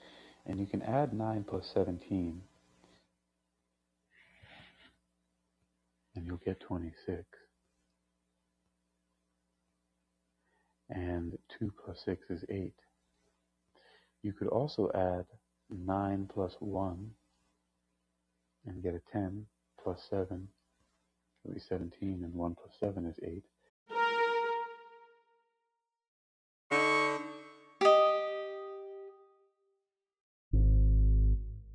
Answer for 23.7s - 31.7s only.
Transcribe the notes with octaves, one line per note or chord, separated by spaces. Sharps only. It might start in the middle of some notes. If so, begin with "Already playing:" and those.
A#4
D3 D#4 C#6
G4 D#5
G#1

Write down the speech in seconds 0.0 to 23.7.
and you can add nine plus 17, and you'll get 26. And two plus six is eight. You could also add 9 plus 1 and get a 10 plus 7 will be 17 and 1 plus 7 is 8.